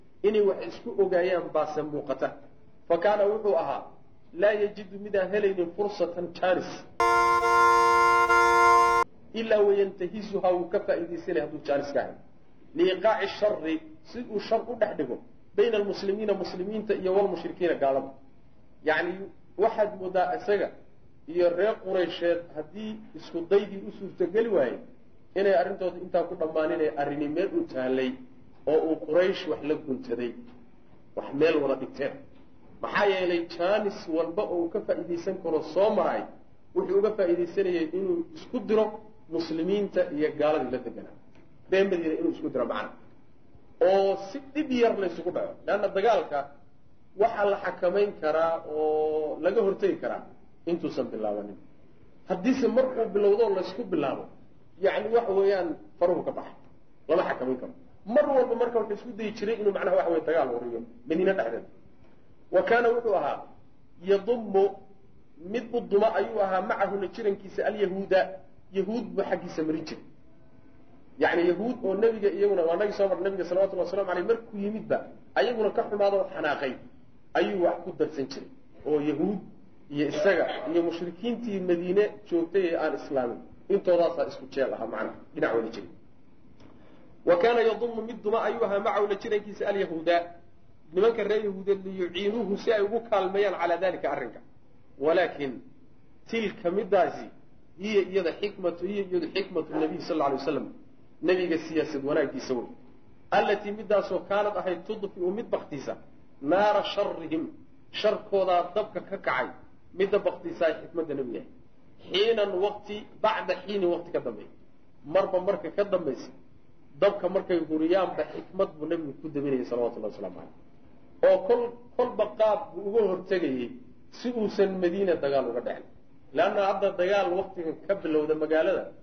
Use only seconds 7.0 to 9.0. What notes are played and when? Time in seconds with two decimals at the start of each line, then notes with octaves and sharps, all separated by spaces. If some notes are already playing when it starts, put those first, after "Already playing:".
Already playing: F4 A#4 F5
7.41 F4 A#4 F5
8.28 F4 A#4 F5